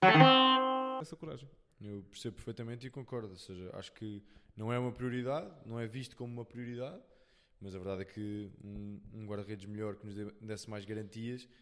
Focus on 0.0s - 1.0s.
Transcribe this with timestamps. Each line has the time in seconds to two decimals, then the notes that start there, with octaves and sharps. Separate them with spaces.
0.02 F#3
0.08 A3
0.14 D#3
0.20 C4